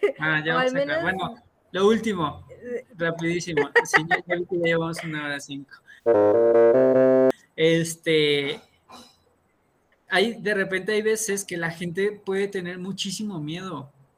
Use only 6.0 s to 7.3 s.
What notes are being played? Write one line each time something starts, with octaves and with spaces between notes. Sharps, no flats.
A#2
G#2
A#2
A#2
C3
C3